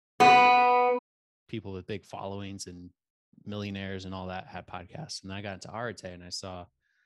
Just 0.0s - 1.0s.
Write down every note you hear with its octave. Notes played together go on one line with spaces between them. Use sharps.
B3 B4